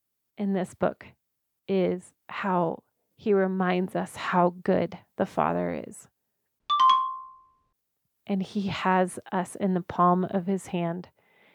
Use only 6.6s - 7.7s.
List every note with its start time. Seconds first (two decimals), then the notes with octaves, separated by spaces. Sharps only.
6.70 D6
6.80 C6
6.90 C#6